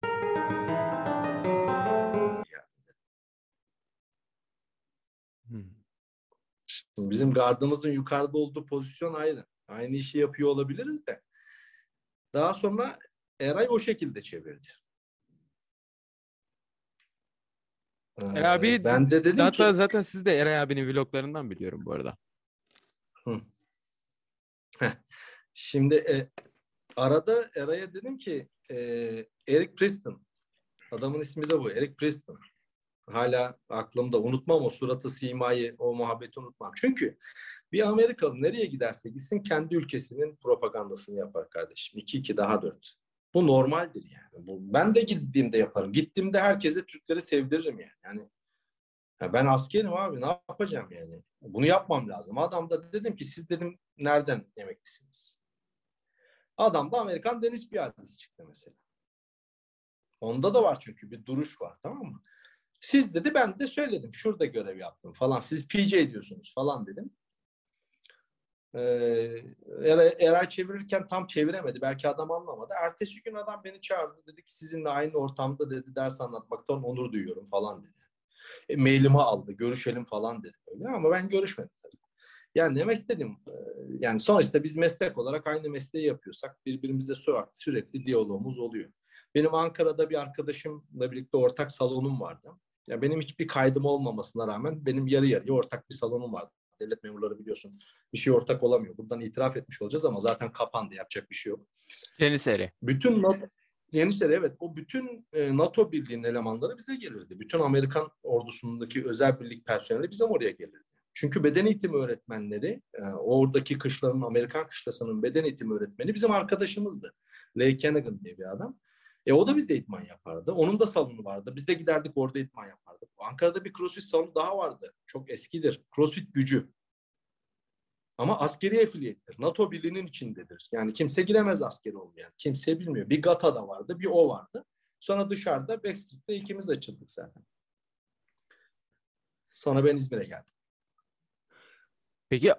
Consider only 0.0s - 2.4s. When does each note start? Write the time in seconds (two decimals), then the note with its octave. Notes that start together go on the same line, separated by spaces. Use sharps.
0.03 A#4
0.22 G#4
0.35 D#4
0.50 D#4
0.68 E3
0.92 C4
1.06 D4
1.24 D#5
1.44 F#3
1.68 C4
1.86 A3
2.14 G#3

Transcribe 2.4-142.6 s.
geldin? Hmm. Şimdi bizim gardımızın yukarıda olduğu pozisyon ayrı. Aynı işi yapıyor olabiliriz de. Daha sonra Eray o şekilde çevirdi. Eray abi ben de dedim zaten, ki... zaten siz de Eray abinin vloglarından biliyorum bu arada. Hı. Şimdi e, arada Eray'a dedim ki e, Eric Preston. Adamın ismi de bu. Eric Preston. Hala aklımda. Unutmam o suratı, simayı, o muhabbeti unutmam. Çünkü bir Amerikalı nereye giderse gitsin kendi ülkesinin propagandasını yapar kardeşim. 2-2 daha 4. Bu normaldir yani. Bu, ben de gittiğimde yaparım. Gittiğimde herkese Türkleri sevdiririm yani. Yani ya ben askerim abi ne yapacağım yani? Bunu yapmam lazım. Adam da dedim ki siz dedim nereden emeklisiniz? Adam da Amerikan deniz piyadesi çıktı mesela. Onda da var çünkü bir duruş var tamam mı? Siz dedi ben de söyledim şurada görev yaptım falan. Siz PJ ediyorsunuz falan dedim. Ee, Eray çevirirken tam çeviremedi. Belki adam anlamadı. Ertesi gün adam beni çağırdı. Dedi ki sizinle aynı ortamda dedi ders anlatmaktan onur duyuyorum falan dedi. E, mailimi aldı. Görüşelim falan dedi. Öyle. Ama ben görüşmedim tabii. Yani demek istedim e, yani sonuçta biz meslek olarak aynı mesleği yapıyorsak birbirimizle sürekli, sürekli diyalogumuz oluyor. Benim Ankara'da bir arkadaşımla birlikte ortak salonum vardı. Ya benim hiçbir kaydım olmamasına rağmen benim yarı yarıya ortak bir salonum vardı. Devlet memurları biliyorsun bir şey ortak olamıyor. Buradan itiraf etmiş olacağız ama zaten kapandı yapacak bir şey yok. Yeniçeri. Bütün NATO, Yeniçeri evet o bütün e, NATO birliğinin elemanları bize gelirdi. Bütün Amerikan ordusundaki özel birlik personeli bizim oraya gelirdi. Çünkü beden eğitimi öğretmenleri, e, oradaki kışlanın, Amerikan kışlasının beden eğitimi öğretmeni bizim arkadaşımızdı. Leigh Kennigan diye bir adam. E o da bizde idman yapardı. Onun da salonu vardı. Biz de giderdik orada idman yapardık. Ankara'da bir crossfit salonu daha vardı. Çok eskidir. Crossfit gücü. Ama askeri efiliyettir. NATO birliğinin içindedir. Yani kimse giremez askeri olmayan. Kimse bilmiyor. Bir GATA da vardı, bir o vardı. Sonra dışarıda Backstreet'te ikimiz açıldık zaten. Sonra ben İzmir'e geldim. Peki